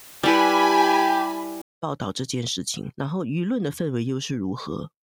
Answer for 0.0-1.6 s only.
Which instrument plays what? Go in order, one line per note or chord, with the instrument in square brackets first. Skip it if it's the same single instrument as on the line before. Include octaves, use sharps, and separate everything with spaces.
[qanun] G3 E4 B4 [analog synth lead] G4 [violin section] G#5 A5 B5